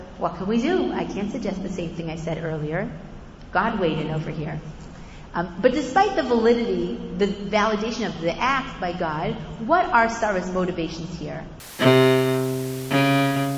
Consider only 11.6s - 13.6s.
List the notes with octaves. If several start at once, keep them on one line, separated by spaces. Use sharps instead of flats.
C3
C#3